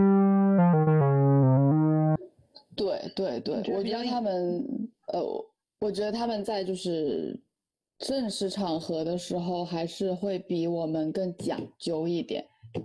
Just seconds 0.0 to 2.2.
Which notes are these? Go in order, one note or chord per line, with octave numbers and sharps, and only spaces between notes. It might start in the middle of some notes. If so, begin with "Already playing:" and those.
Already playing: G3
F3
D#3
D#3
C#3
C3
C#3
D#3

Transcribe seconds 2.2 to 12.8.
对对对，我觉得他们呃，我觉得他们在就是。正式场合的时候，还是会比我们更讲究一点。